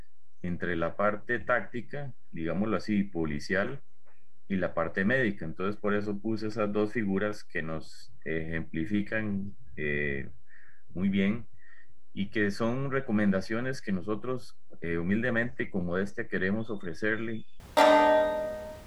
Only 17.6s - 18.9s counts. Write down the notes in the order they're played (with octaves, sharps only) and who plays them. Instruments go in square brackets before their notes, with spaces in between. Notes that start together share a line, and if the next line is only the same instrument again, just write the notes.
[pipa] G#3 B3 D4 D#4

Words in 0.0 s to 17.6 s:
entre la parte táctica, digámoslo así, policial, y la parte médica. Entonces, por eso puse esas dos figuras que nos ejemplifican eh, muy bien y que son recomendaciones que nosotros eh, humildemente como este queremos ofrecerle